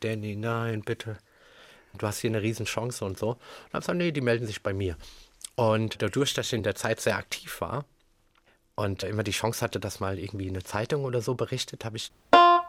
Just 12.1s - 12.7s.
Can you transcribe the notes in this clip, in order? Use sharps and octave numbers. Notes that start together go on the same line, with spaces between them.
F4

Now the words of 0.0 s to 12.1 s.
Danny, nein, bitte, du hast hier eine Riesenchance und so. Und habe gesagt, nee, die melden sich bei mir. Und dadurch, dass ich in der Zeit sehr aktiv war, und immer die Chance hatte, dass mal irgendwie eine Zeitung oder so berichtet, habe ich